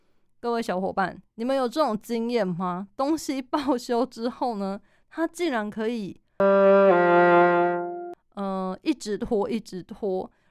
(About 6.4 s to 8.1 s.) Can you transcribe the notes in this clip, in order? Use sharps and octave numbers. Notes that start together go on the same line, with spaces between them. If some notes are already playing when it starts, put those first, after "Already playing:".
Already playing: G3
F3